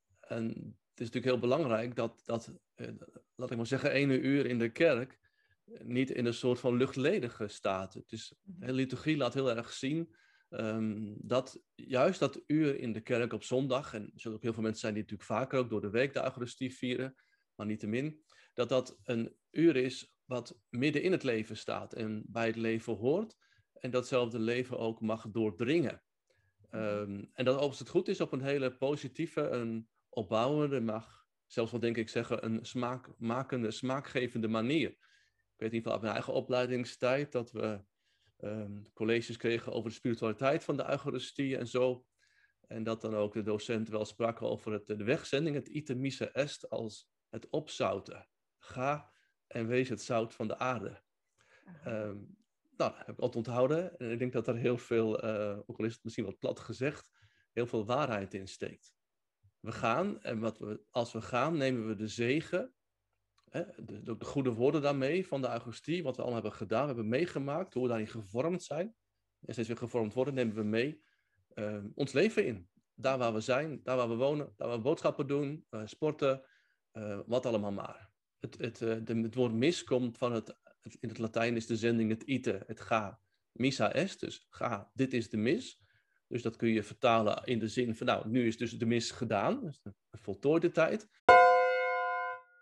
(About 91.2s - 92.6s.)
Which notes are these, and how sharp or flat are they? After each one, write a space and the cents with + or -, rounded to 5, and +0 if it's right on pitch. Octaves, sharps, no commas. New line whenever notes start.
C5 -45 F5 +40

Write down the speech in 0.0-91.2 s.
En het is natuurlijk heel belangrijk dat, dat uh, laat ik maar zeggen, ene uur in de kerk niet in een soort van luchtledige staat. Het is, de liturgie laat heel erg zien um, dat juist dat uur in de kerk op zondag, en er zullen ook heel veel mensen zijn die natuurlijk vaker ook door de week de Eucharistie vieren, maar niet te min, dat dat een uur is wat midden in het leven staat en bij het leven hoort en datzelfde leven ook mag doordringen. Um, en dat overigens het goed is op een hele positieve, een opbouwende, mag zelfs wel denk ik zeggen, een smaakmakende, smaakgevende manier. Ik weet niet van uit mijn eigen opleidingstijd dat we um, colleges kregen over de spiritualiteit van de Eucharistie en zo. En dat dan ook de docent wel sprak over het, de wegzending, het ite est, als het opzouten. Ga en wees het zout van de aarde. Um, nou, dat heb ik altijd onthouden. En ik denk dat er heel veel, uh, ook al is het misschien wat plat gezegd, heel veel waarheid in steekt. We gaan en wat we, als we gaan, nemen we de zegen, hè, de, de, de, goede woorden daarmee van de Augustie, wat we allemaal hebben gedaan, we hebben meegemaakt, hoe we daarin gevormd zijn. En steeds weer gevormd worden, nemen we mee uh, ons leven in. Daar waar we zijn, daar waar we wonen, daar waar we boodschappen doen, uh, sporten, wat allemaal maar. Het, het, de, het woord mis komt van het in het Latijn is de zending het ite, het ga. Missa est, dus ga, dit is de mis. Dus dat kun je vertalen in de zin van, nou, nu is dus de mis gedaan, dus een voltooide tijd.